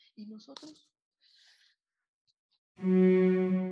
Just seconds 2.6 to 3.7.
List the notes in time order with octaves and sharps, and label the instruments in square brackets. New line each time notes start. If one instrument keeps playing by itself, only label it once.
[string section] F#3